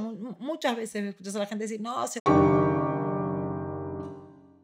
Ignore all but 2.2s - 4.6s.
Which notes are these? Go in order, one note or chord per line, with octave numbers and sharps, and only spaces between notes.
F#1 D#3 D4 G4 C#6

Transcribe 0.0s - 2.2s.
muchas veces, escuchas a la gente decir, no, se